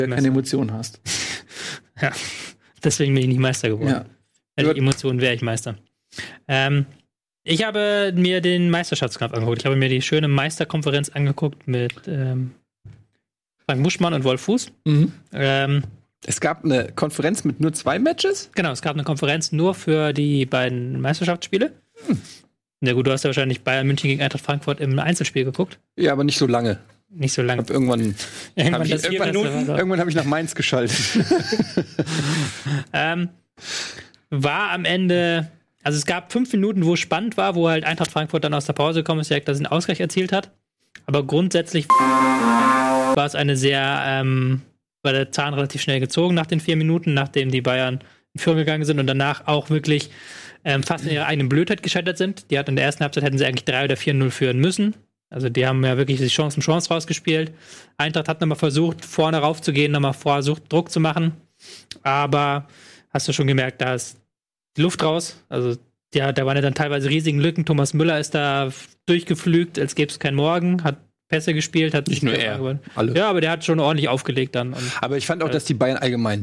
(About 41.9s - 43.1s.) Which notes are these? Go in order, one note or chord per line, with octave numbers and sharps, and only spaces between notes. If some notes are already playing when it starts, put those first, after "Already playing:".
Already playing: C6
C3
C3
A#2
C3